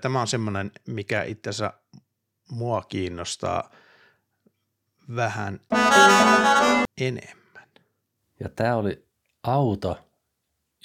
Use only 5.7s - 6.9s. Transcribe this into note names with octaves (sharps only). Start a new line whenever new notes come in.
A3 B3
C#4
G3
B3
A3
B3
C#4
C#4
B3 D4